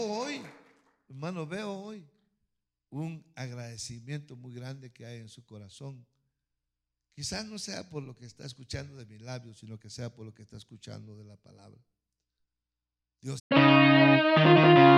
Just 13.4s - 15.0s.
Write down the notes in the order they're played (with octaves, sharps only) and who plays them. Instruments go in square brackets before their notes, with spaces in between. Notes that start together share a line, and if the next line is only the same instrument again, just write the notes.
[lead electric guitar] C#4
[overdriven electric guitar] C#3 [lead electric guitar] D#4
[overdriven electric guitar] D#3
[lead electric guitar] F4
[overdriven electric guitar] D#3 [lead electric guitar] D#4
[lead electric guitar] F4
[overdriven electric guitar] C#3